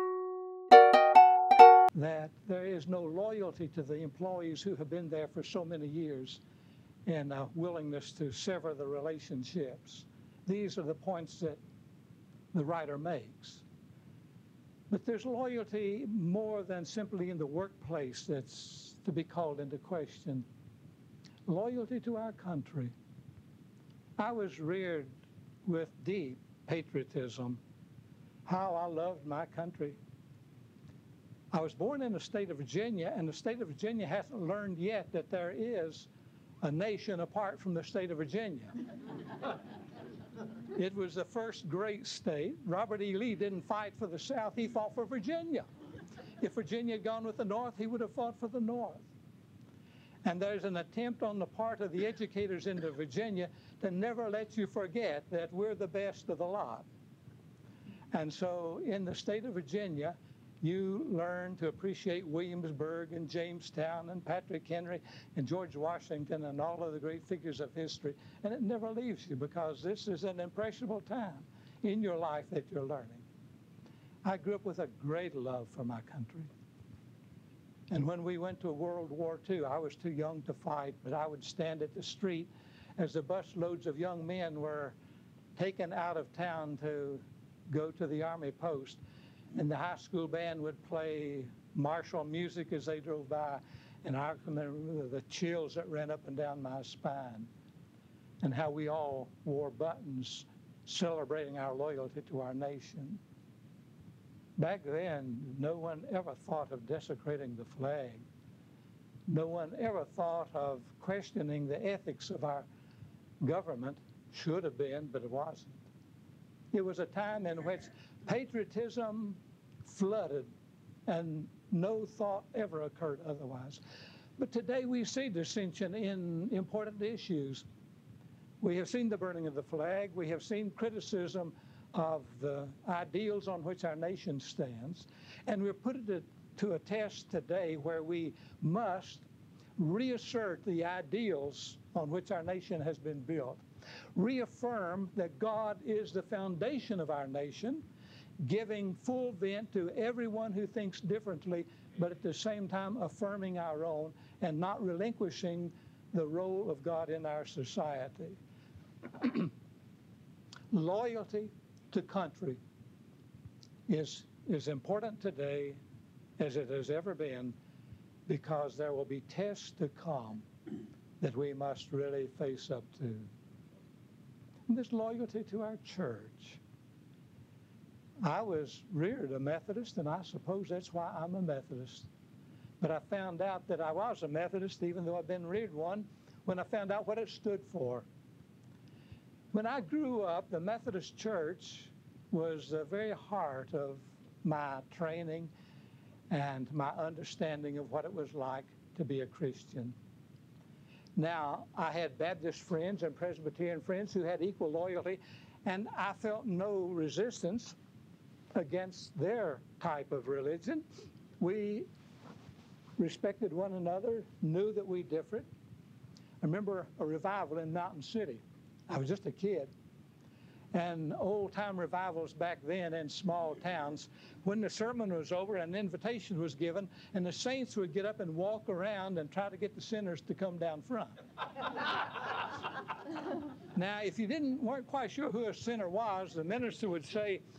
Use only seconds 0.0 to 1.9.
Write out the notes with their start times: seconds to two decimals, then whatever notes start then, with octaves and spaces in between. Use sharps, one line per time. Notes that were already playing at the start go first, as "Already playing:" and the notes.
Already playing: F#4
0.71 F#4 A#4 D5 F#5
0.93 D#5 G5
1.15 F#5 A5
1.51 G5
1.59 F#4 A#4 F#5 A5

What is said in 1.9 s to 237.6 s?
that there is no loyalty to the employees who have been there for so many years and a willingness to sever the relationships. These are the points that the writer makes. But there's loyalty more than simply in the workplace that's to be called into question. Loyalty to our country. I was reared with deep patriotism, how I loved my country. I was born in the state of Virginia, and the state of Virginia hasn't learned yet that there is a nation apart from the state of Virginia. it was the first great state. Robert E. Lee didn't fight for the South, he fought for Virginia. If Virginia had gone with the North, he would have fought for the North. And there's an attempt on the part of the educators in Virginia to never let you forget that we're the best of the lot. And so in the state of Virginia, you learn to appreciate Williamsburg and Jamestown and Patrick Henry and George Washington and all of the great figures of history. And it never leaves you because this is an impressionable time in your life that you're learning. I grew up with a great love for my country. And when we went to World War II, I was too young to fight, but I would stand at the street as the busloads of young men were taken out of town to go to the Army post. And the high school band would play martial music as they drove by. And I remember the chills that ran up and down my spine and how we all wore buttons celebrating our loyalty to our nation. Back then, no one ever thought of desecrating the flag. No one ever thought of questioning the ethics of our government. Should have been, but it wasn't. It was a time in which patriotism flooded and no thought ever occurred otherwise. But today we see dissension in important issues. We have seen the burning of the flag. We have seen criticism of the ideals on which our nation stands. And we're put it to a test today where we must reassert the ideals on which our nation has been built, reaffirm that God is the foundation of our nation, giving full vent to everyone who thinks differently, but at the same time affirming our own and not relinquishing the role of God in our society. Loyalty to country is as important today as it has ever been because there will be tests to come that we must really face up to. And there's loyalty to our church. I was reared a Methodist, and I suppose that's why I'm a Methodist. But I found out that I was a Methodist, even though I've been reared one, when I found out what it stood for. When I grew up, the Methodist Church was the very heart of my training and my understanding of what it was like to be a Christian. Now, I had Baptist friends and Presbyterian friends who had equal loyalty, and I felt no resistance against their type of religion. We respected one another, knew that we differed. I remember a revival in Mountain City. I was just a kid. And old time revivals back then in small towns, when the sermon was over an invitation was given, and the saints would get up and walk around and try to get the sinners to come down front. now, if you didn't weren't quite sure who a sinner was, the minister would say,